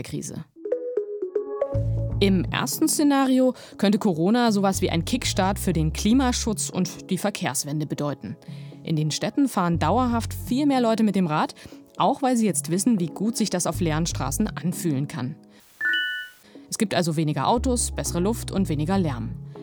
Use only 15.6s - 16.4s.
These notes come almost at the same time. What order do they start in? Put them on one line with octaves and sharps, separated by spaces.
A6 F#6 A#6 F#7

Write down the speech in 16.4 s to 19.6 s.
Es gibt also weniger Autos, bessere Luft und weniger Lärm.